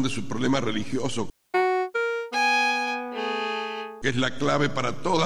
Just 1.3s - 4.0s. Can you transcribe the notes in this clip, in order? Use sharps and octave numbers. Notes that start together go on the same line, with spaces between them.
F#4
A#4
B3 G5 G#5
A3 G#4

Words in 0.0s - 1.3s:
de su problema religioso,